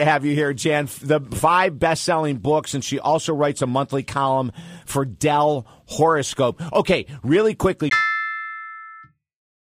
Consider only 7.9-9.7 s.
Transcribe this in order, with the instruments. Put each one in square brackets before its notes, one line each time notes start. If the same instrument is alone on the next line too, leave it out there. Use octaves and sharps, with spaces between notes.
[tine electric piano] E6 A6 C7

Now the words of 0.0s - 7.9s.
to have you here, Jan. The five best selling books, and she also writes a monthly column for Dell Horoscope. Okay, really quickly,